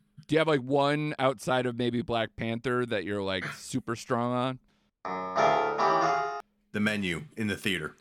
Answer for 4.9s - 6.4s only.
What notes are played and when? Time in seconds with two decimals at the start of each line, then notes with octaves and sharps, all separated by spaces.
5.05 F#2
5.36 D2 A2 A3 F4 G#4 A#4
5.78 D#3 E3 B3 C#4 G4
6.01 F4 F#4 G#4